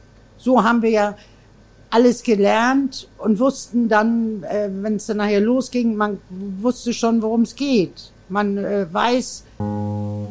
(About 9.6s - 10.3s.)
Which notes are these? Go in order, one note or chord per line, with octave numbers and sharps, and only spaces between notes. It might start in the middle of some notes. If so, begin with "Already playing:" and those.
Already playing: G#2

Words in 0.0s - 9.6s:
so haben wir ja alles gelernt und wussten dann, äh, wenn es dann nachher losging, man wusste schon, worum es geht. Man äh, weiß,